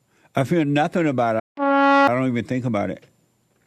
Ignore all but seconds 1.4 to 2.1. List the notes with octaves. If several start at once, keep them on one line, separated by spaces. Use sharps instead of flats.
C#4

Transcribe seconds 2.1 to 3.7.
I don't even think about it.